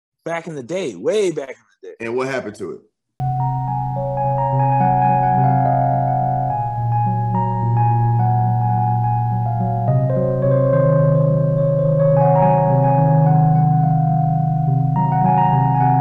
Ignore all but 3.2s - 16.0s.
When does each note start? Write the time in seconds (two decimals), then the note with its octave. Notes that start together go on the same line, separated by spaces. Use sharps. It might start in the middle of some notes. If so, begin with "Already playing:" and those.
Already playing: C3 F#5
3.39 C3 A#5
3.68 F#3 G#5
3.96 F#3 C#5
4.17 G#5
4.25 C3
4.38 A#5
4.53 C3
4.59 G#5
4.72 G#5
4.81 F#3 F#5
5.02 G#5
5.09 F#3
5.23 F#5
5.37 C3
5.44 F5
5.65 C3 D#5
5.93 F#3
6.08 F#5
6.21 F#3
6.50 A#2 G#5
6.78 A#2
6.92 G#5
7.06 F#3
7.34 F#3 A#5
7.62 A#2
7.77 G#5
7.91 A#2
8.19 F#3 F#5
8.47 F#3
8.61 G#5
8.69 F#5
8.75 A#2 G#5
9.04 A#2 G#5
9.32 F#3
9.46 F5
9.61 F#3
9.88 C3 D#5
10.10 C5
10.17 F#3
10.42 C3 C#5
10.51 C5
10.73 D#3 C5
11.01 C3
11.15 C5
11.29 F#3
11.57 C3 C#5
11.79 C5
11.86 D#3
12.00 C#5
12.14 C3 G#5
12.21 F#5
12.36 A#5
12.42 F#3 G#5
12.70 C3
12.84 G#5
12.98 D#3
13.26 C3 F#5
13.55 C3 F#5
13.83 F#3 F5
14.11 F#3 F#5
14.39 C3
14.68 C3
14.96 F#3 A#5
15.12 F#5
15.24 F#3 G#5
15.38 A#5
15.53 C3
15.75 G#5
15.81 C3 F#5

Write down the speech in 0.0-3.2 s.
back in the day, way back in And what happened to it?